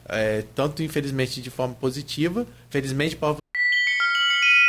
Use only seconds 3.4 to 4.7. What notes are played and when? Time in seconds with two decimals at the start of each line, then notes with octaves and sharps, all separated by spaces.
3.55 B6
3.72 G7
3.87 C#7
4.00 F6
4.15 F#7
4.30 C#7
4.43 D#7